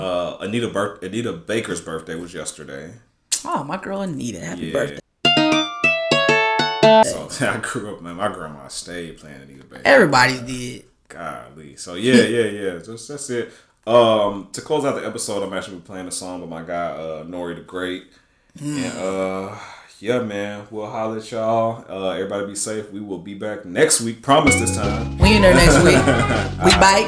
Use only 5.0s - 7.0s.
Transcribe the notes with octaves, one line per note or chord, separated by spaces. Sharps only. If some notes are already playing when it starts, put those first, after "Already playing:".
F5
D#4
D6
E5
C#5
A4
F#5
A3